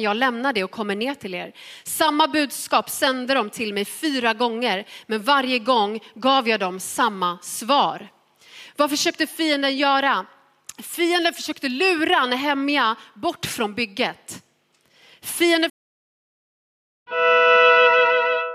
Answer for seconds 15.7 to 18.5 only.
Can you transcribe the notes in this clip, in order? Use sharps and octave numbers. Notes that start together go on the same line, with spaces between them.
B4 E5